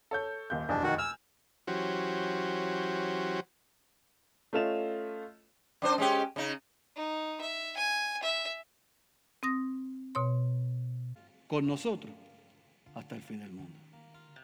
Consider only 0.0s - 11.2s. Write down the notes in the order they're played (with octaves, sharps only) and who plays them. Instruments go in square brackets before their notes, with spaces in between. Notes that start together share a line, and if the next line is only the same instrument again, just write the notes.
[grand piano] A4 C#5 G6
D#1 D#2 G6
[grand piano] F1 B1 E2 [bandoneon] D4
[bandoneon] D#3 F#4
[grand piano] G#5 F6 [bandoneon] E6
[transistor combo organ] E3 F#3 C#4 F#4 G4 C5
[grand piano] A3 C#4 F4 D#5 E7 F7
[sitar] F#2 D4 C5
G#3 C#4 G4
C#3 D#4
[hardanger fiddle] D#4
E5
G#5
E5
[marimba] C4 D#6 A#6
B2 C#5 C6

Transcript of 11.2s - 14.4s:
con nosotros hasta el fin del mundo.